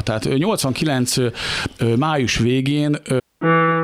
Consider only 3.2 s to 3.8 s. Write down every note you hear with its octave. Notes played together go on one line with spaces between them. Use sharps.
E3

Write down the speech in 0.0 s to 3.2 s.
Tehát 88 május végén